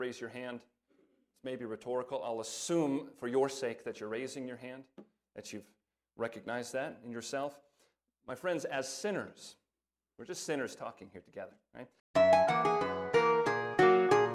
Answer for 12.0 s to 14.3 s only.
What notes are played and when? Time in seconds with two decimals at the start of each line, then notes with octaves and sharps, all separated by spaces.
12.15 F#2 E5
12.33 G#5
12.48 E3 A#3 F#5
12.65 G#4
12.81 F#2 B4
13.13 E3 A#3 A#4
13.46 A#2 G#4
13.79 F#3 A#3 F#4
14.11 A#2 G#4